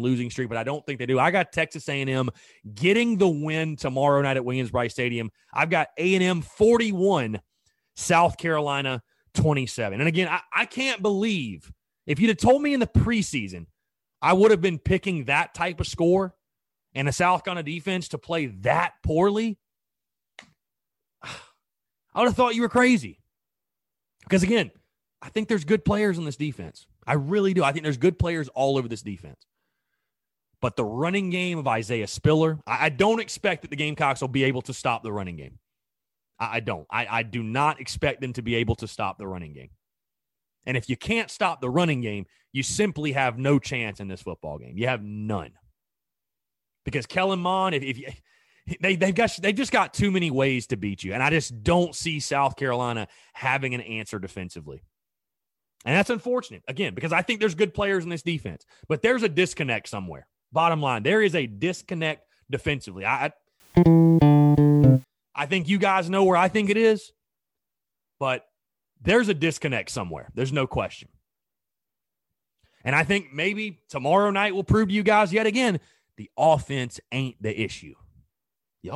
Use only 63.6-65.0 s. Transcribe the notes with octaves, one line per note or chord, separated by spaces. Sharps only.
F3
E3
D3
D3
C3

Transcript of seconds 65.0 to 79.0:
I think you guys know where I think it is but there's a disconnect somewhere. There's no question. And I think maybe tomorrow night will prove to you guys yet again the offense ain't the issue. The